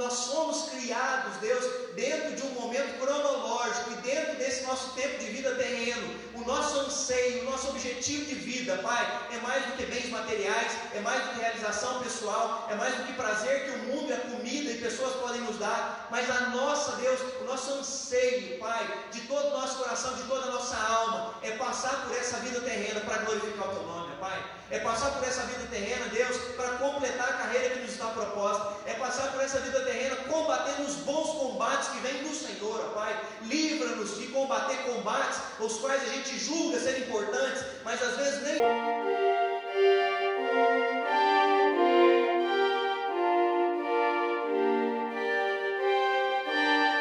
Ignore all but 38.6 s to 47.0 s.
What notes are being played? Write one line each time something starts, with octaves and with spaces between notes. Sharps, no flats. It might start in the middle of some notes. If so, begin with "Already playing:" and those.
Already playing: A#3 D4 A#4 F5
G4 A#4 F5
G4 D5 F5
C4 A#4 F5
D4 G4 D5 G5
C4 F4 A#4
G4 A#4 G5
D4 F4 A#4
D4 F4 A#4 D5
A#3 D4 G4 A#4
G4 A#4 D5 G5
G4 C5 G5
D4 A#4 D5 G5